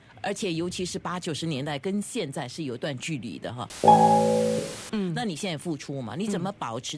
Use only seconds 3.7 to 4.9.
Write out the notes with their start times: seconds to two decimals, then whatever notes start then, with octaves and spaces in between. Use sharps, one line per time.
3.84 A1 G#5